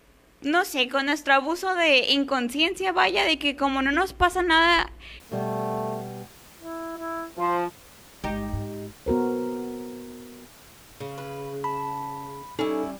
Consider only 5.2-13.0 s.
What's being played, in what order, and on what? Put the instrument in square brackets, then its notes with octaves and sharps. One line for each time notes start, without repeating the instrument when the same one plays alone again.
[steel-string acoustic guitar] B2 G3 B3 [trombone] A3
[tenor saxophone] E4
E4
[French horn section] F3 [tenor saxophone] C5
[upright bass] G1 G#3 [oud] D#4 G4
[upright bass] G#2
[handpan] B3 F#4 A#4 C5
[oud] C#3
[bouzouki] B4
[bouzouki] A5 [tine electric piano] B5
[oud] G3 [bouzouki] C#4 E4 [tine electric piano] D#4 A4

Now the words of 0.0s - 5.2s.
no sé, con nuestro abuso de inconsciencia, vaya, de que como no nos pasa nada